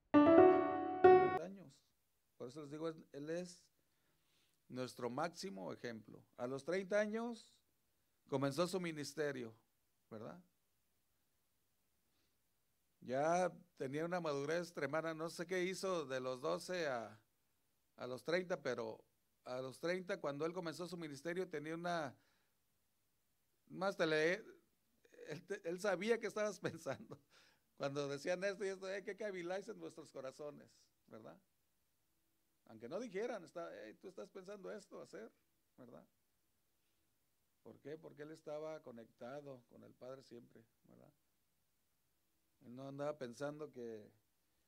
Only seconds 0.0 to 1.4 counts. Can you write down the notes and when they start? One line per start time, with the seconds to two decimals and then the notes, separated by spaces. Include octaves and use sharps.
0.14 D4
0.26 E4
0.38 F#4
1.04 F#4